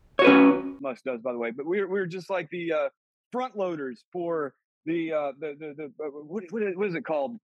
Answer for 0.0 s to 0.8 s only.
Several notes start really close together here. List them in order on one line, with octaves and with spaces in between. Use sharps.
C#5 F#4 B4 C#4